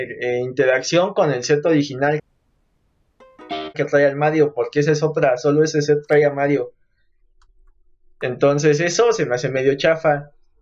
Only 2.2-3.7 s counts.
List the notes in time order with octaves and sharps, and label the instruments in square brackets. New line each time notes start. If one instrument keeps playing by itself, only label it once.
[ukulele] C5
D#4 F#4 B4
[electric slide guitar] D#4 G4 D#5 [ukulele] F5